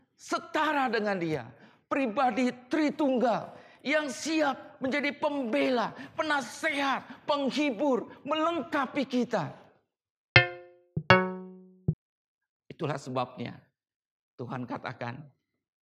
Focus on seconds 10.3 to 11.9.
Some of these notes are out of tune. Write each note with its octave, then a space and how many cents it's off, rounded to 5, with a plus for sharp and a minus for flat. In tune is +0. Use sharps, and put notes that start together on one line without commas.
F4 +30 C5 +0
F#3 +0 A4 +0 C#5 +0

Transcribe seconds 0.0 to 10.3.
setara dengan dia. Pribadi Tritunggal yang siap menjadi pembela, penasehat, penghibur, melengkapi kita.